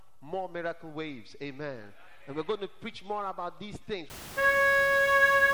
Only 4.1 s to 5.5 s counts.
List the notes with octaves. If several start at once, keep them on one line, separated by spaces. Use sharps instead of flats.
C#5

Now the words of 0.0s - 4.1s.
more miracle waves. Amen. And we're going to preach more about these things.